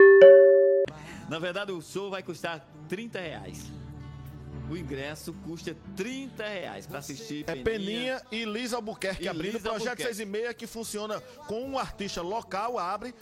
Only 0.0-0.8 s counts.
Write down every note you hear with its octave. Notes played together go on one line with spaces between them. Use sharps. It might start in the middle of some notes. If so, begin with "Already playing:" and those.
Already playing: G4 A6
C#5